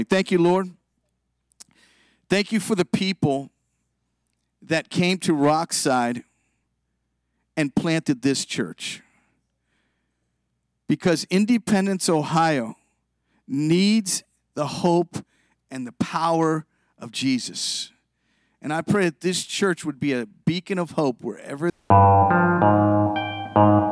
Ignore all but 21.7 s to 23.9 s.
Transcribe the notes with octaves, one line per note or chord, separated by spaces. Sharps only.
G2
F3
G#2
G5
G#2